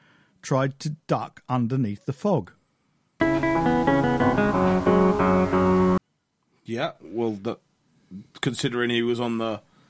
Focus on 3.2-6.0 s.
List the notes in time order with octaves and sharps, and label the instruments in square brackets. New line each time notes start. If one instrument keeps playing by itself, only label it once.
[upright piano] C#3 [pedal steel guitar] E4
[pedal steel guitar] E4
[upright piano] E3
[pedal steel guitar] B3
[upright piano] C#3 [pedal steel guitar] C#4
[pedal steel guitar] B3
[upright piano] G#1 [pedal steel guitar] B3
[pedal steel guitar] G#3
[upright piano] F#2 [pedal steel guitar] F#3
[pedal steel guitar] F#3 [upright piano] G#3
[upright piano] F#2 [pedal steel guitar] F#3
[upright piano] F#2 [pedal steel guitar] F#3